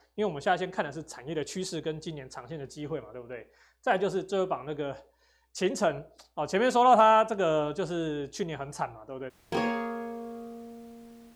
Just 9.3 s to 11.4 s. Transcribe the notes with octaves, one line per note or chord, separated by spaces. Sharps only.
A#3 G#4 C#5